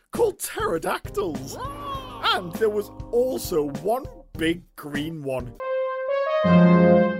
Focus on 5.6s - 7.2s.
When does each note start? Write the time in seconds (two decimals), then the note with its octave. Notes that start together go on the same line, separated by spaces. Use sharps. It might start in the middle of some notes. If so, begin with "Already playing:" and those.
Already playing: C5
6.08 C#5
6.26 D#5
6.43 F#2 F3 G#3 C5